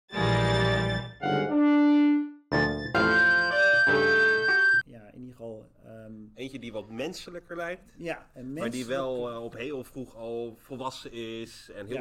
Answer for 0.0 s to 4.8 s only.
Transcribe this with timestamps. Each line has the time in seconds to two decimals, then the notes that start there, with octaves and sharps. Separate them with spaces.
0.14 A#1 E3 G3 G#3 A#3 A6
1.22 G1 G#2 C#3 F5 F#5
1.50 D4
2.52 D2 A#2 F3 A6
2.95 A1 F2 A2 F3 F5 G6
3.51 D5
3.87 G2 C#3 A3 D#4 A4
4.48 F#4 G4